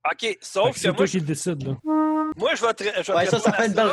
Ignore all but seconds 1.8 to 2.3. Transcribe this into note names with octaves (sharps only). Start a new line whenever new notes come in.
D#4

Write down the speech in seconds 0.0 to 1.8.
OK, sauf que que C'est moi, toi qui le décide, là.